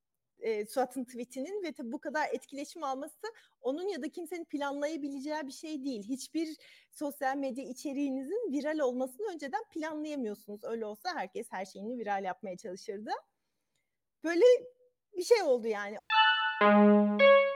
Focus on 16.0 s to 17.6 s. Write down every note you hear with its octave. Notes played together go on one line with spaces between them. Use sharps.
A5 E6 F#6
G#3
C#5 C#6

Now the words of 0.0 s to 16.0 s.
e, Suat'ın tweetinin ve tabii bu kadar etkileşim alması onun ya da kimsenin planlayabileceği bir şey değil. Hiçbir sosyal medya içeriğinizin viral olmasını önceden planlayamıyorsunuz. Öyle olsa herkes her şeyini viral yapmaya çalışırdı. Böyle bir şey oldu yani.